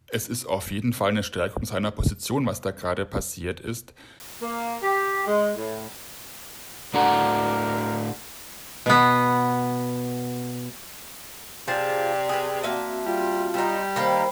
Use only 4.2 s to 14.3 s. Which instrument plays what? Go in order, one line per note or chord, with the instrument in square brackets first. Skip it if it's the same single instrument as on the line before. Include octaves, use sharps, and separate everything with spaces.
[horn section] A#3
G4
G#3
A2
[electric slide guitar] A2 F#4 A#5 [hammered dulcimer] D3 A5 [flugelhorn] A#4
[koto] B2 B3
[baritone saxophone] C3 [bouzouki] F3 G#4 A5 [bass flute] D5
[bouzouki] G#4 B4
[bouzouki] A#3 E5 [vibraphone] C4 F#4 A5
[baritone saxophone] G3 [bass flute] F4
[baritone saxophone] G3 [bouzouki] C4 D#4
[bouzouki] D#3 A#3 [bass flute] A#4 [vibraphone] C5 G5 B5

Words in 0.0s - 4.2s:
Es ist auf jeden Fall eine Stärkung seiner Position, was da gerade passiert ist.